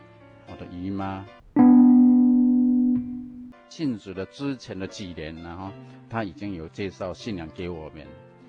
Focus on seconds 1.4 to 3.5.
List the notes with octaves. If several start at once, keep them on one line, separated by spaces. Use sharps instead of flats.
B3 D4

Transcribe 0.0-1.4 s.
我的姨妈